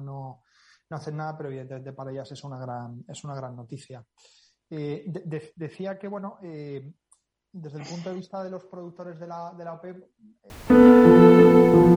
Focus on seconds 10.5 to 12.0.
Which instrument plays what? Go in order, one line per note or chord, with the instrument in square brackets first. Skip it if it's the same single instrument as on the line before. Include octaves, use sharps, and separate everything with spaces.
[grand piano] B3 [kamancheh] A4
[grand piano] F3
B3
F3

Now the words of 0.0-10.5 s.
No, no hacen nada, pero evidentemente para ellas es una gran, es una gran noticia. Eh, decía que, bueno, eh, desde el punto de vista de los productores de la, de la OPEP,